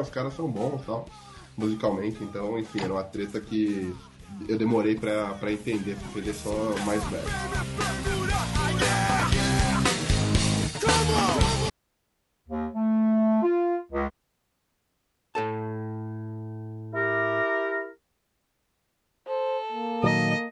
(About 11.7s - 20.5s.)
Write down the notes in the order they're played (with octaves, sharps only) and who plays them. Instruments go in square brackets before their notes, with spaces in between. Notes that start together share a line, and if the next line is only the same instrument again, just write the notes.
[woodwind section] D#2
A3
F4
C#2
[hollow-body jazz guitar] A2 A4 A5
[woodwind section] E4 G4 A#4
[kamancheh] A4 [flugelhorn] C5
[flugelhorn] A#3
[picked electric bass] A#2 D#3 F#3 [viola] D#5